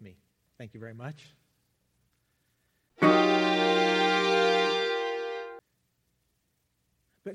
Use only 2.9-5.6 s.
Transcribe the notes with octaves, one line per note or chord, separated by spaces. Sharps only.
F#3 D#4 F4 G4 A#4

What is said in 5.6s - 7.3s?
But